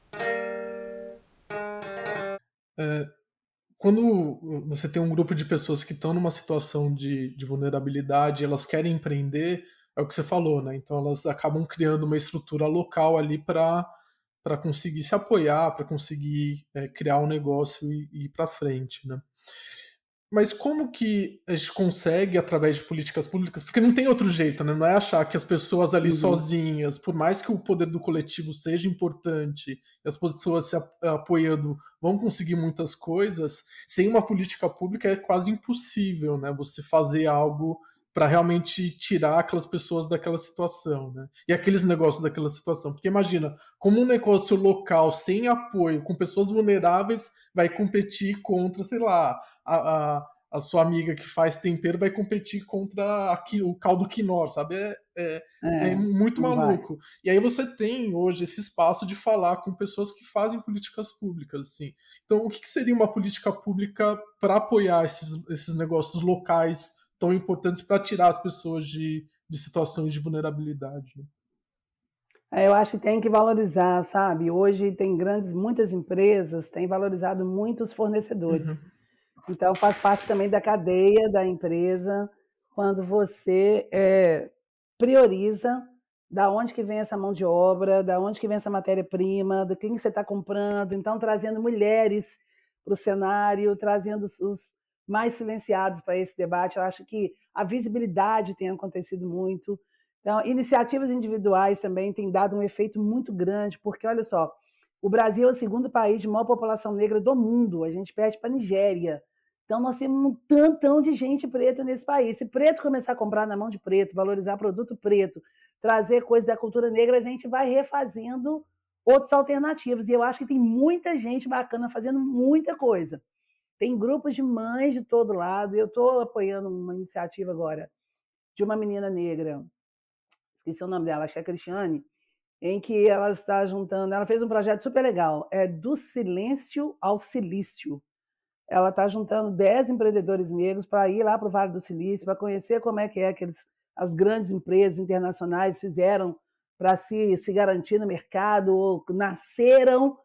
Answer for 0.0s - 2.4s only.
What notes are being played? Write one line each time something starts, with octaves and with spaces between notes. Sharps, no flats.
G#3
G3 A#3
G#3
G3
A#3
G#3
G3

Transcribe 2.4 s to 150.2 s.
é, quando você tem um grupo de pessoas que estão numa situação de, de vulnerabilidade, elas querem empreender, é o que você falou, né? Então elas acabam criando uma estrutura local ali para para conseguir se apoiar, para conseguir é, criar um negócio e, e ir para frente, né? Mas como que a gente consegue através de políticas públicas? Porque não tem outro jeito, né? Não é achar que as pessoas ali uhum. sozinhas, por mais que o poder do coletivo seja importante, e as pessoas se apoiando vão conseguir muitas coisas, sem uma política pública é quase impossível, né? Você fazer algo para realmente tirar aquelas pessoas daquela situação, né? E aqueles negócios daquela situação. Porque imagina, como um negócio local sem apoio, com pessoas vulneráveis, vai competir contra, sei lá, a, a, a sua amiga que faz tempero vai competir contra aqui, o caldo quinor, sabe? É, é, é, é muito maluco. Vai. E aí você tem hoje esse espaço de falar com pessoas que fazem políticas públicas, assim. Então, o que, que seria uma política pública para apoiar esses, esses negócios locais tão importantes para tirar as pessoas de, de situações de vulnerabilidade. Né? É, eu acho que tem que valorizar, sabe? Hoje tem grandes, muitas empresas têm valorizado muito os fornecedores. Uhum. Então faz parte também da cadeia da empresa quando você é, prioriza da onde que vem essa mão de obra, da onde que vem essa matéria-prima, de quem você está comprando, então trazendo mulheres para o cenário, trazendo os, mais silenciados para esse debate. Eu acho que a visibilidade tem acontecido muito. Então, iniciativas individuais também têm dado um efeito muito grande, porque olha só, o Brasil é o segundo país de maior população negra do mundo. A gente perde para a Nigéria. Então, nós temos um tantão de gente preta nesse país. Se preto começar a comprar na mão de preto, valorizar produto preto, trazer coisas da cultura negra, a gente vai refazendo outras alternativas. E eu acho que tem muita gente bacana fazendo muita coisa. Tem grupos de mães de todo lado. Eu estou apoiando uma iniciativa agora de uma menina negra, esqueci o nome dela, acho que é Cristiane, em que ela está juntando, ela fez um projeto super legal, é do silêncio ao silício. Ela está juntando 10 empreendedores negros para ir lá para o Vale do Silício, para conhecer como é que é que eles, as grandes empresas internacionais fizeram para se, se garantir no mercado, ou nasceram